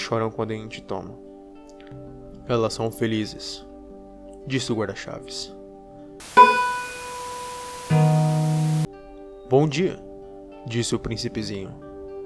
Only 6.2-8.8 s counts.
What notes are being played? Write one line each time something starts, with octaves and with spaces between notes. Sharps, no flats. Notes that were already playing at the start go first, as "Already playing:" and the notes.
B4
D#3 B3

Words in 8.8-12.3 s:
Bom dia, disse o príncipezinho.